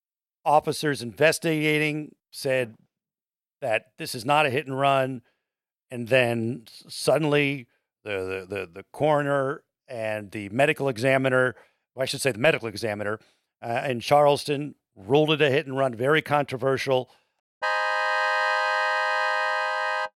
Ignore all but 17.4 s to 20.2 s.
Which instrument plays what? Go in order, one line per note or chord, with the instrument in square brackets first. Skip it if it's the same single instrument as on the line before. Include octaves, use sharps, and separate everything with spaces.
[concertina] C5 D#5 G#5 A#5 B5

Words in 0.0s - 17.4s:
officers investigating said that this is not a hit and run. And then suddenly the, the, the, the coroner and the medical examiner, well, I should say the medical examiner uh, in Charleston ruled it a hit and run, very controversial.